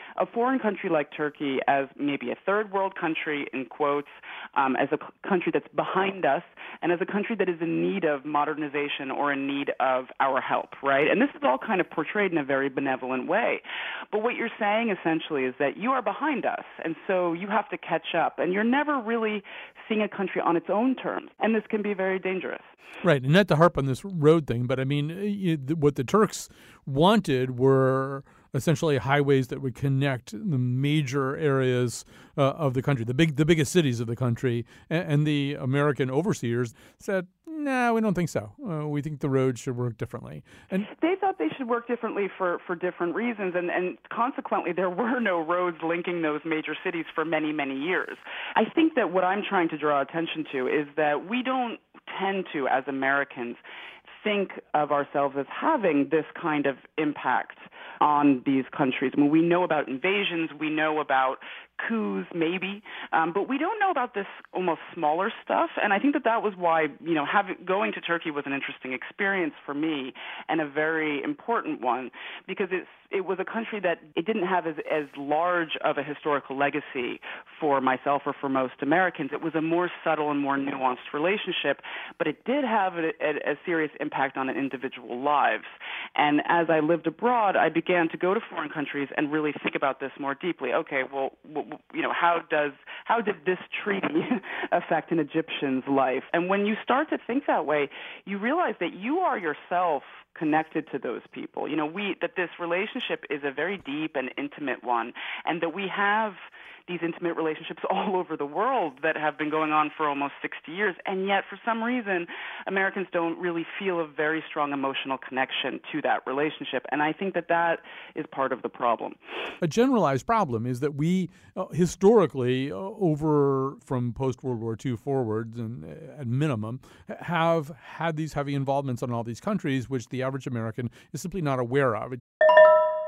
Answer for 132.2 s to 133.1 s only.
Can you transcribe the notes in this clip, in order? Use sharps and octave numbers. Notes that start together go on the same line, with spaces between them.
D#5
B5
D#5
E6